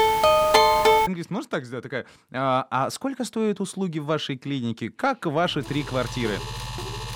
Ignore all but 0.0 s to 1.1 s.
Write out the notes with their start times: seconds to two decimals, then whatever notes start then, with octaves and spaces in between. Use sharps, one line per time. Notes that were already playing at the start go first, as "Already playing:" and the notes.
Already playing: A4
0.23 D#5
0.54 A4 C6
0.85 A4